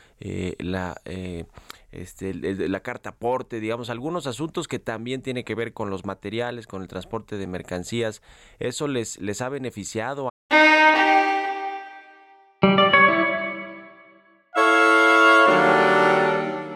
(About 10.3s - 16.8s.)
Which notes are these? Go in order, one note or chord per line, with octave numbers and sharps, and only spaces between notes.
D#4
G4
G3
D5
C#5
E4
E4 A4 C#5 E5 F5
D#3 F#3 G3 A#3 D4 A4